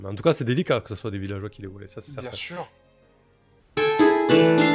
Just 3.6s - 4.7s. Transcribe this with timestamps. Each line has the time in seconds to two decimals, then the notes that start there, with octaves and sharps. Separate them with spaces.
3.77 A4 G5 G#5
3.99 E4 G#4 G#5
4.29 E3 A3 B4 D5
4.58 D4 E5 F5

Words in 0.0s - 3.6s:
Mais en tout cas, c'est délicat que ce soit des villageois qui les volent, ça c'est Bien certain. sûr.